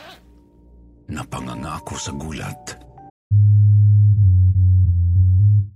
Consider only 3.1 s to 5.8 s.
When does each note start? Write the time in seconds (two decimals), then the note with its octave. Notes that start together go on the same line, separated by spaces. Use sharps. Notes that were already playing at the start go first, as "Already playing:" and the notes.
3.31 G#2
4.17 G#2
4.23 F#2
4.54 F#2
4.85 F2
5.16 F#2
5.39 G#2